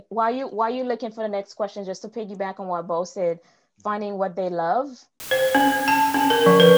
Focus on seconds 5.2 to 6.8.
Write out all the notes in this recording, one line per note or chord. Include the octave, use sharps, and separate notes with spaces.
C5
C#4
A5
C#4
A#4
F3
B4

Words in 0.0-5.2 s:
While you while you looking for the next question, just to piggyback on what Bo said, finding what they love.